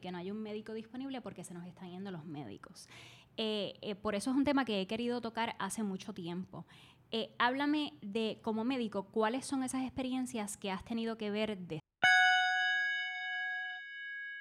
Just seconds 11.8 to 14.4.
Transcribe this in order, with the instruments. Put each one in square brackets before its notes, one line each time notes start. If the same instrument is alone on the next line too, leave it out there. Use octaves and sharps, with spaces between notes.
[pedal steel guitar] F#5 [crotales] G#6 C#7 F#7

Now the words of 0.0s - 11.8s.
que no haya un médico disponible porque se nos están yendo los médicos. Eh, eh, por eso es un tema que he querido tocar hace mucho tiempo. Eh, háblame de, como médico, cuáles son esas experiencias que has tenido que ver de